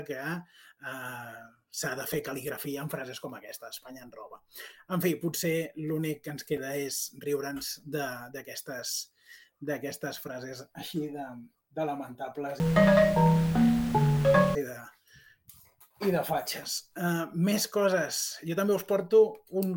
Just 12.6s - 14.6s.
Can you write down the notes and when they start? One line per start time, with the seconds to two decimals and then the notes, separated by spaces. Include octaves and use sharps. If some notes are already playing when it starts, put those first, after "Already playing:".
Already playing: E3
12.76 G3 D#5
12.87 D5
12.97 D#5
13.17 E3
13.55 A#3
13.95 D3
14.25 C#5
14.34 F#3 D5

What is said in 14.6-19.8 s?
i de, i de fatxes. Uh, més coses. Jo també us porto un